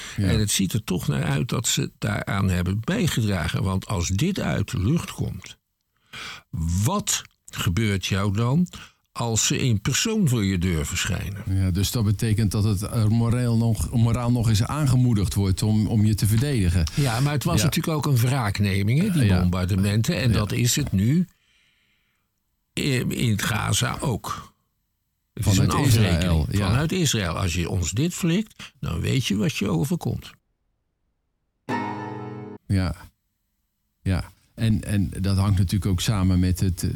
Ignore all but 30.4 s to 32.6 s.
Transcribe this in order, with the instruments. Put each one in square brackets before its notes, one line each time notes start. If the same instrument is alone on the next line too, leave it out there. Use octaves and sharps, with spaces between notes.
[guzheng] G#2 B3 A4 [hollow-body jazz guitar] B2 A5 A#5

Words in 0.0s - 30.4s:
En het ziet er toch naar uit dat ze daaraan hebben bijgedragen. Want als dit uit de lucht komt, wat gebeurt jou dan als ze in persoon voor je deur verschijnen. Ja, dus dat betekent dat het moreel nog, moraal nog eens aangemoedigd wordt om, om je te verdedigen. Ja, maar het was natuurlijk ook een wraakneming, hè, die bombardementen. En dat is het nu in, in Gaza ook. Het vanuit Israël. Ja. Vanuit Israël. Als je ons dit flikt, dan weet je wat je overkomt.